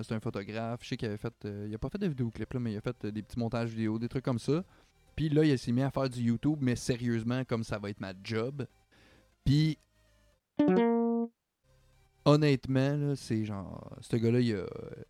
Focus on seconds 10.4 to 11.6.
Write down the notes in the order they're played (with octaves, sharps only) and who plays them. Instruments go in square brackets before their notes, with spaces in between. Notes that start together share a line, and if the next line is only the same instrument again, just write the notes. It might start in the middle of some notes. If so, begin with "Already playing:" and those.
[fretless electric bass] D4
F#3
A#3